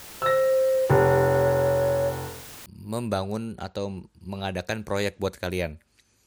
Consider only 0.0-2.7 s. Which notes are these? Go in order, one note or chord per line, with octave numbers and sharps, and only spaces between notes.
C5 E6 A#6
F1 C#5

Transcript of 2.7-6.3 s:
membangun atau mengadakan proyek buat kalian.